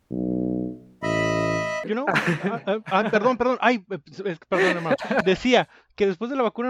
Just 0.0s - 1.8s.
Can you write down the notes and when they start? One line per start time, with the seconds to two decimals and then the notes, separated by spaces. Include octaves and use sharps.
0.11 B1
1.03 A1 D#5 E5 B5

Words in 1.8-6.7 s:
you know? Uh, ah, perdón, perdón. Ay, perdón, hermano. Decía que después de la vacuna